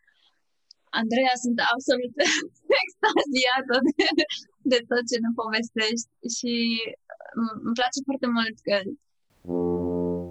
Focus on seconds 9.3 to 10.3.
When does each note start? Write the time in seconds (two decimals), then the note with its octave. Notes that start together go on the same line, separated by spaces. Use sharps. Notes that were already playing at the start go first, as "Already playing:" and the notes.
9.47 F2
9.80 F2